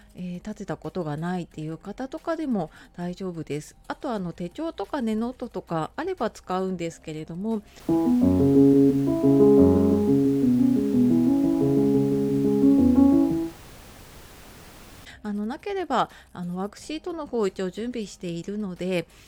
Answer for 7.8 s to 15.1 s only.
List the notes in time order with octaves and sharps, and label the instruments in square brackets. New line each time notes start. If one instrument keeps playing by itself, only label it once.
[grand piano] E3
B3
F#2
C#3
C#3
C#3
C#3
E4
C#3
G#3
F#2
G#3
G#3
C#3
C#3
B2
C#4
G#3
B2
E3
C#4
E3
C#3
G#3
C#3
G#3
C#3
G#3
C#4
E2
C#4
E3
E3